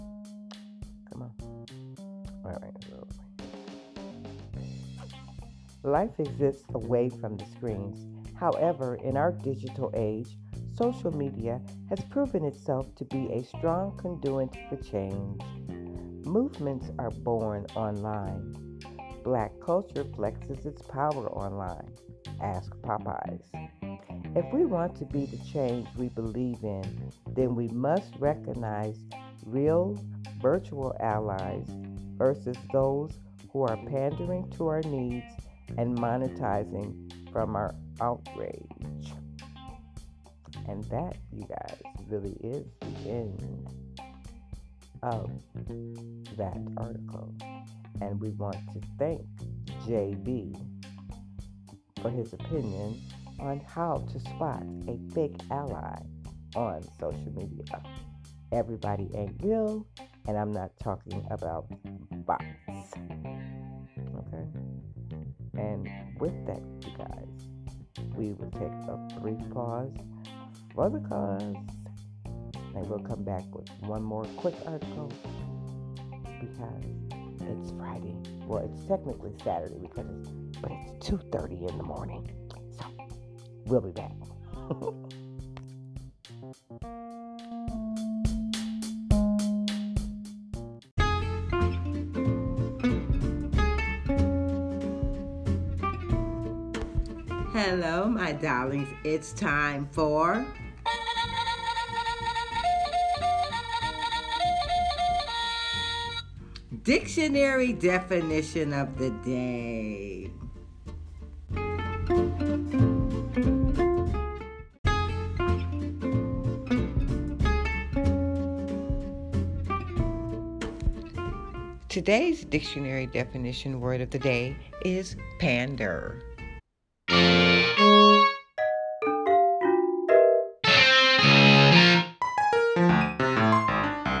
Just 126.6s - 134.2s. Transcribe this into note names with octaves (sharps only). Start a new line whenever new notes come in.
F2 A#4 D5
G#3 C#5
D#5 F#5
D4 A4
G4 F5
D4 F4 F#4
G4 A#4 B4 D#5 E5
F#3 A4
C4
C#2 G#4
F3 A#4
B5
G#5
A#4
F3
D2
D#7
C3
A2
C6
G#1
D4
C2